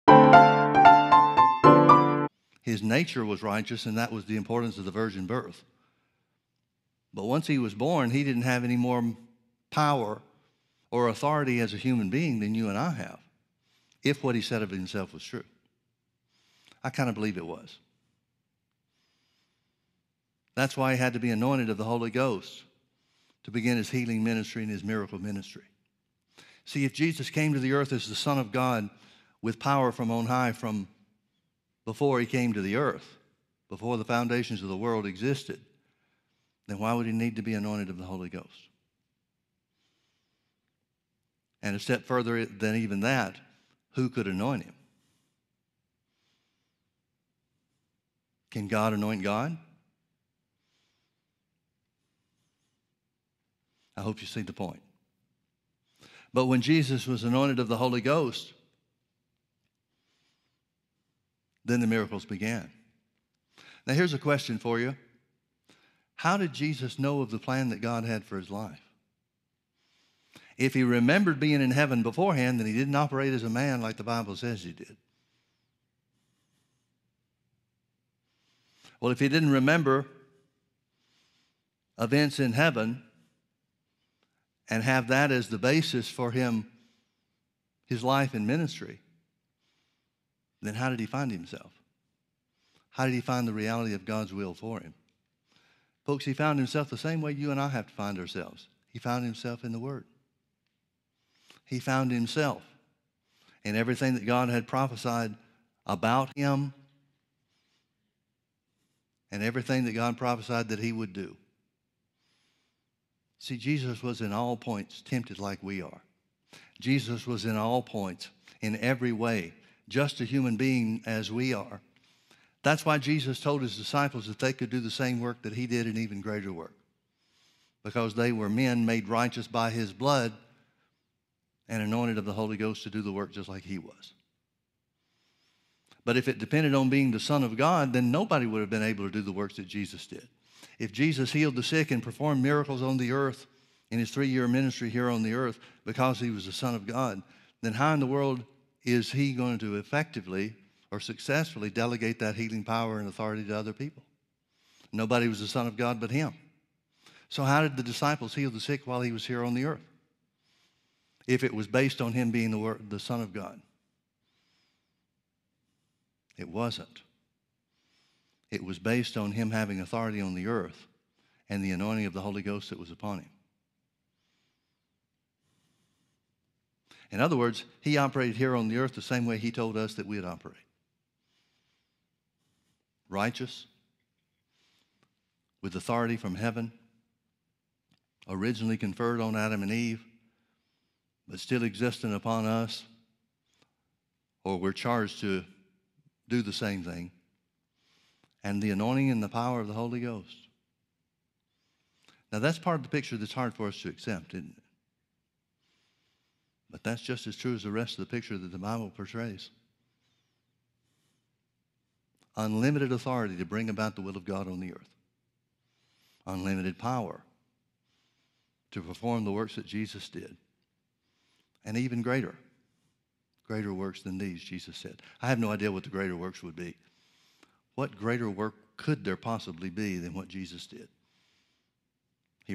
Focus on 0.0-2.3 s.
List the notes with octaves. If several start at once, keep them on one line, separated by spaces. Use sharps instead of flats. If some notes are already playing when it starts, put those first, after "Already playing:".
D3 A3 C4 G5 B5
G5
F5 A5
G5
F5 A5
A5 C6
A5 C6
D3 F3 B3 D4 C6 E6
B5 D6